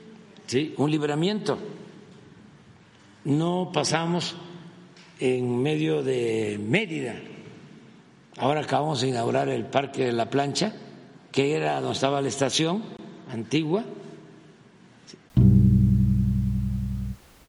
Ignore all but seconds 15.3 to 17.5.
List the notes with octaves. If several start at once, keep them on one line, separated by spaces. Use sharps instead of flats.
B1 G2